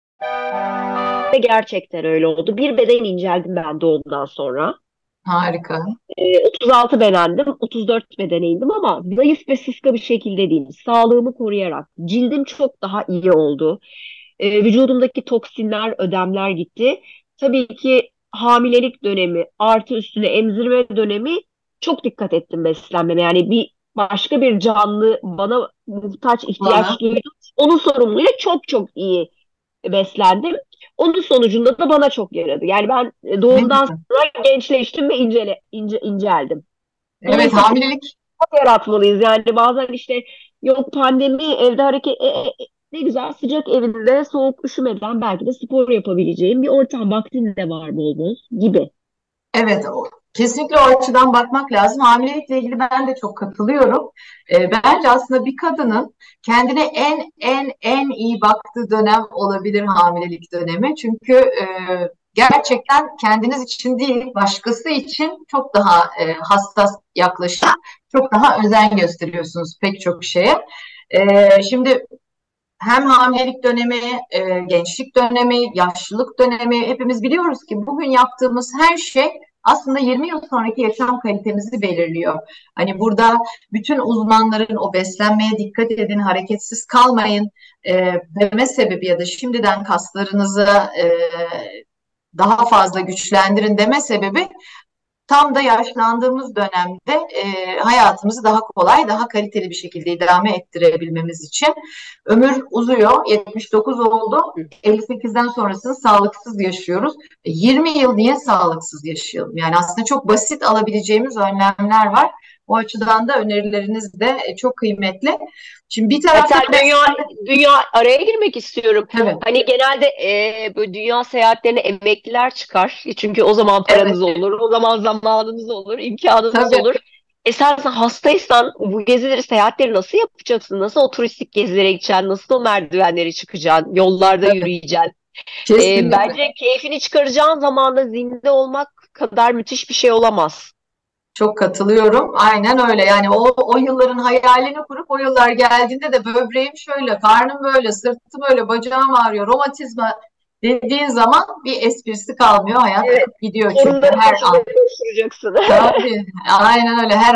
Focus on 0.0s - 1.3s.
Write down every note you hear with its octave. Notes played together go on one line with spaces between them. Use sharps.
B3 D#5 G5
G3 B3 A5
D5 F#5 D6 D#6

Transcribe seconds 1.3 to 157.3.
de gerçekten öyle oldu. Bir beden inceldim ben doğumdan sonra. Harika. E, 36 bedendim, 34 bedene indim ama zayıf ve sıska bir şekilde değil. Sağlığımı koruyarak. Cildim çok daha iyi oldu. E, vücudumdaki toksinler, ödemler gitti. Tabii ki hamilelik dönemi artı üstüne emzirme dönemi çok dikkat ettim beslenmeme. Yani bir başka bir canlı bana muhtaç ihtiyaç duydu. Onun sorumluluğuyla çok çok iyi beslendim. Onun sonucunda da bana çok yaradı. Yani ben doğumdan sonra gençleştim ve incele, ince, inceldim. Evet hamilelik yaratmalıyız. Yani bazen işte Yok pandemi evde hareket e, e, ne güzel sıcak evinde soğuk üşümeden belki de spor yapabileceğim bir ortam vaktin de var bol bol gibi. Evet, kesinlikle o açıdan bakmak lazım. Hamilelikle ilgili ben de çok katılıyorum. E, bence aslında bir kadının kendine en en en iyi baktığı dönem olabilir hamilelik dönemi. Çünkü e, gerçekten kendiniz için değil, başkası için çok daha e, hassas yaklaşıp çok daha özen gösteriyorsunuz pek çok şeye. E, şimdi hem hamilelik dönemi, e, gençlik dönemi, yaşlılık dönemi hepimiz biliyoruz ki bugün yaptığımız her şey aslında 20 yıl sonraki yaşam kalitemizi belirliyor. Hani burada bütün uzmanların o beslenmeye dikkat edin, hareketsiz kalmayın e, deme sebebi ya da şimdiden kaslarınızı e, daha fazla güçlendirin deme sebebi tam da yaşlandığımız dönemde e, hayatımızı daha kolay, daha kaliteli bir şekilde idame ettirebilmemiz için ömür uzuyor. 79 oldu. 58'den sonrasını sağlıksız yaşıyoruz. 20 e, yıl niye sağlıksız yaşayalım? Yani aslında çok basit alabileceğimiz önlemler var. O açıdan da önerileriniz de e, çok kıymetli. Şimdi bir taraftan dünya dünya araya girmek istiyorum. Evet. Hani genelde e, böyle dünya seyahatlerine emekliler çıkar. Çünkü o zaman paranız evet. olur, o zaman zamanınız olur, imkanınız Tabii. olur. Esasen hastaysan bu gezileri, seyahatleri nasıl yapacaksın? Nasıl o turistik gezilere gideceksin? Nasıl o merdivenleri çıkacaksın? Yollarda evet. yürüyeceksin? Ee, bence keyfini çıkaracağın zamanda zinde olmak kadar müthiş bir şey olamaz. Çok katılıyorum. Aynen öyle. Yani o, o yılların hayalini kurup o yıllar geldiğinde de böbreğim şöyle, karnım böyle, sırtım böyle, bacağım ağrıyor, romatizma dediğin zaman bir esprisi kalmıyor. Hayat evet. gidiyor çünkü her an. Tabii. Aynen öyle. Her